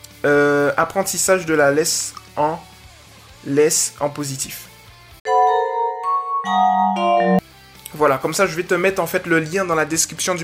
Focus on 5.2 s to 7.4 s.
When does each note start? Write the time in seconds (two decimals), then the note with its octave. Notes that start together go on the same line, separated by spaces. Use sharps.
5.25 A4 C5 F#5 B5
5.47 A#4 A#5
6.04 C#6
6.44 G3 F5 F#5 G#5 A#5 D#6
6.96 F4 D5 F5 C6
7.17 F#3 A#4